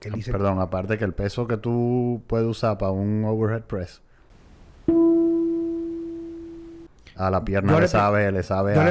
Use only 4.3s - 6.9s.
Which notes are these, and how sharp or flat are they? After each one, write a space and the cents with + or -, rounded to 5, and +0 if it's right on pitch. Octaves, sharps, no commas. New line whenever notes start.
E4 +20